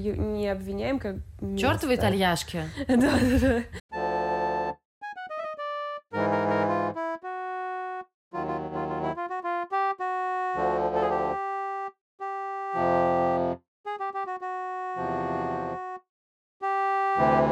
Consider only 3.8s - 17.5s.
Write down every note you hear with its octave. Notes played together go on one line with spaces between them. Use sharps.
D2 D3 F3 A5
G#5
F#5
D#5
E5
D#5
D5
G#2 E3 A#4
A#4
A#4
F4
E4
F#4
D#2 D#3 F#3 F4
F4
F4
F4
E4
F4
F#4
F4
G4
F#4
D2 D3 F3
A4
G#4
G4
G4
F2 C3 F3
G#4
G4
G4
F#4
F#4
E2 C3 F3
G4
D2 C3 E3